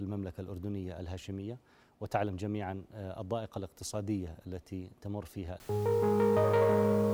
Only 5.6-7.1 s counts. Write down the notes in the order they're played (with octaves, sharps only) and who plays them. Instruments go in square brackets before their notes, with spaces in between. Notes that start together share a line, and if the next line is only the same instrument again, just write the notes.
[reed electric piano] G#2 G#4
A#4
G#3 G#4
A#4
G#2 D#5
C#5
A#4
C#5
G#3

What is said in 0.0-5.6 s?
المملكة الأردنية الهاشمية. وتعلم جميعا الضائقة الاقتصادية التي تمر فيها